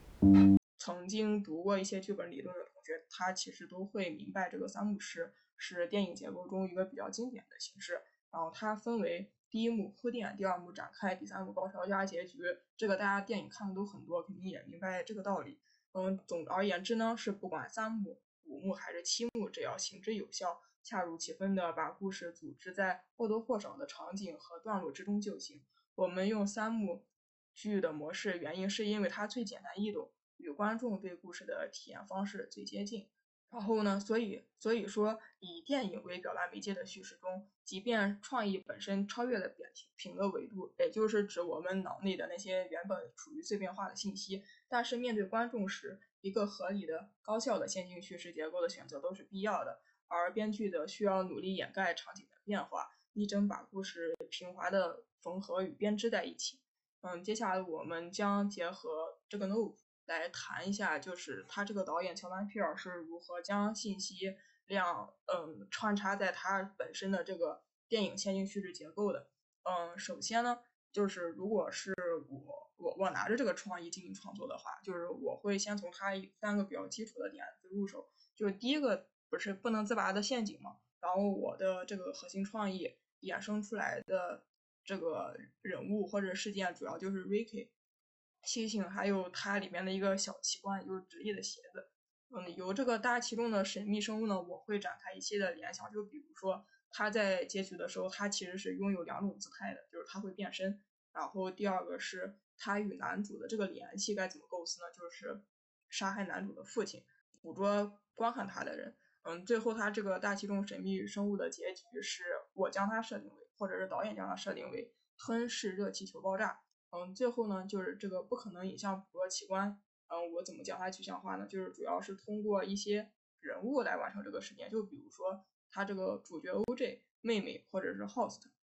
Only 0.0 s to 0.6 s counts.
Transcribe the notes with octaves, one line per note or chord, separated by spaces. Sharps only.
G2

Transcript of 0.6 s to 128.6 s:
曾经读过一些剧本理论的同学，他其实都会明白这个三幕式。是电影结构中一个比较经典的形式，然后它分为第一幕铺垫，第二幕展开，第三幕高潮加结局。这个大家电影看的都很多，肯定也明白这个道理。嗯，总而言之呢，是不管三幕、五幕还是七幕，只要行之有效，恰如其分的把故事组织在或多或少的场景和段落之中就行。我们用三幕剧的模式，原因是因为它最简单易懂，与观众对故事的体验方式最接近。然后呢？所以，所以说，以电影为表达媒介的叙事中，即便创意本身超越了扁平的维度，也就是指我们脑内的那些原本处于碎片化的信息，但是面对观众时，一个合理的、高效的线性叙事结构的选择都是必要的。而编剧的需要努力掩盖场景的变化，力争把故事平滑的缝合与编织在一起。嗯，接下来我们将结合 这个 note。来谈一下，就是他这个导演乔丹皮尔是如何将信息量，嗯，穿插在他本身的这个电影线性叙事结构的。嗯，首先呢，就是如果是我我我拿着这个创意进行创作的话，就是我会先从他三个比较基础的点子入手。就是第一个不是不能自拔的陷阱嘛，然后我的这个核心创意衍生出来的 这个人物或者事件，主要就是 Ricky。星星，还有它里面的一个小奇观，就是直立的鞋子。嗯，由这个大气中的神秘生物呢，我会展开一系列的联想。就比如说，它在结局的时候，它其实是拥有两种姿态的，就是它会变身。然后第二个是它与男主的这个联系该怎么构思呢？就是杀害男主的父亲，捕捉观看他的人。嗯，最后它这个大气中神秘生物的结局是我将它设定为，或者是导演将它设定为吞噬热气球爆炸。嗯，最后呢，就是这个不可能影像捕捉奇观。嗯，我怎么将它具象化呢？就是主要是通过一些人物来完成这个实验。就比如说，他这个主角 OJ 妹妹，或者是 Host，